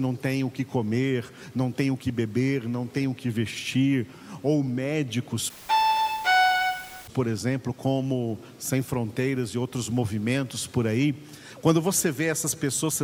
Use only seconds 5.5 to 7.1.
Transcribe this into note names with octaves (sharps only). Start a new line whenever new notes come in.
A5
F#5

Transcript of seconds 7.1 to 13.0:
por exemplo, como Sem Fronteiras e outros movimentos por aí. Quando você vê essas pessoas se